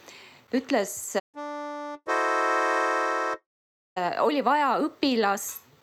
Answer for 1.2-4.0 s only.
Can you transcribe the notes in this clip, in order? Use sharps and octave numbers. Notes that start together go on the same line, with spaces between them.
D4
E4 F#4 A4 C5 D#5